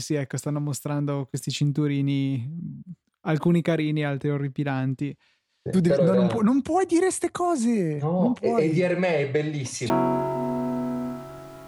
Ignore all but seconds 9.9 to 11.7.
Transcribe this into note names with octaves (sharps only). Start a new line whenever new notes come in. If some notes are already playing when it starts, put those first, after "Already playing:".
Already playing: C#3 F#3 B3 C#4 E4
B3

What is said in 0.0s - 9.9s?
sì, ecco, stanno mostrando questi cinturini, alcuni carini, altri orripilanti. Tu devi, no, non, pu- non, puoi dire queste cose. No, e, e di me è bellissimo